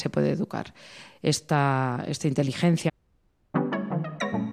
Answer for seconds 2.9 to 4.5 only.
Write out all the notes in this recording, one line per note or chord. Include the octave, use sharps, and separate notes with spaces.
D3 F3 G3 B3 C#4 D4
G3 A3 E4 C#5
D3 D#3 F3
D#5
G#3 B3 C#5 E5 A#6
G2 A#2 A3 C#4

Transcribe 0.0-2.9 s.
se puede educar esta, esta inteligencia